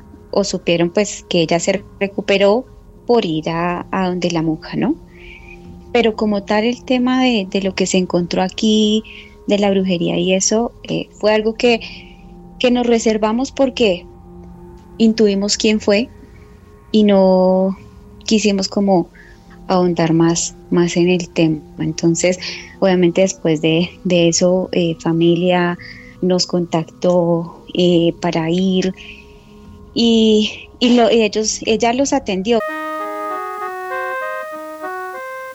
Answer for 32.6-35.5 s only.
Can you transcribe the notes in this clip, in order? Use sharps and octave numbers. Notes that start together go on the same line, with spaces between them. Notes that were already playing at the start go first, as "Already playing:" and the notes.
Already playing: D#5
D#4
G#4
F#4
F#4
C5
D#5
D#4
F#4
C5